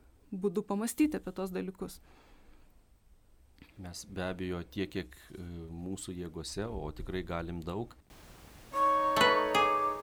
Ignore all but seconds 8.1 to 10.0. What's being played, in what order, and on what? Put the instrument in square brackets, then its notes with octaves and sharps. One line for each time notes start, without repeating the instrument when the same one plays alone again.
[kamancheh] D#4 C#5 [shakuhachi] C#6
[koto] A3 B4
[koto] G#4 [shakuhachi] D6